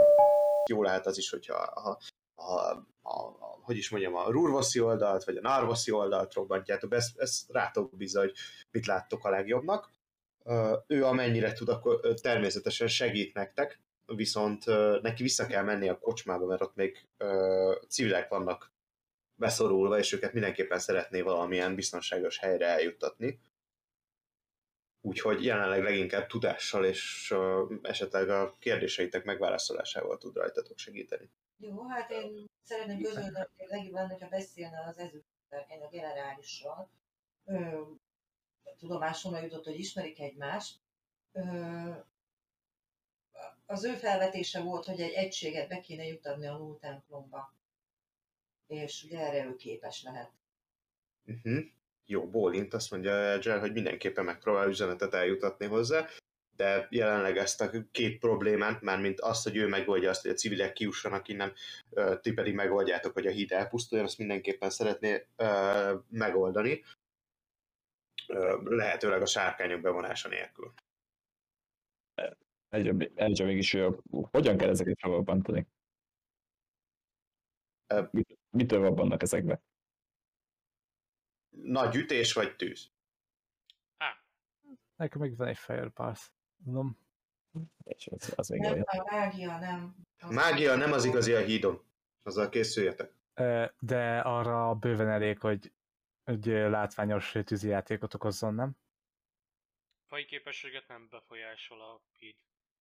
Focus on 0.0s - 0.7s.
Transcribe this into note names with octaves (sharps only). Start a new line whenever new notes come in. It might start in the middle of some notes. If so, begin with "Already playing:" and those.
Already playing: D5
G#5